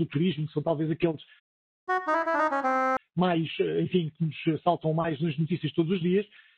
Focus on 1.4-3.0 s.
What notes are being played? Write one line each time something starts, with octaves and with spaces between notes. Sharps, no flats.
F#4
D#4
E4
E4
D4
D#4
C#4
C4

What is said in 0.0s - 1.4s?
turismo, que são talvez aqueles